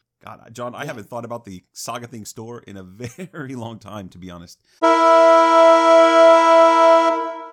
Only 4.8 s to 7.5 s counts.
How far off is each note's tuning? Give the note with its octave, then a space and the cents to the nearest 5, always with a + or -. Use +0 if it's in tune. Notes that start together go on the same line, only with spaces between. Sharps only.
E4 +0 A#4 +0 E5 +5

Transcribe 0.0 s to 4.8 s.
God, John, I haven't thought about the Saga Thing store in a very long time, to be honest.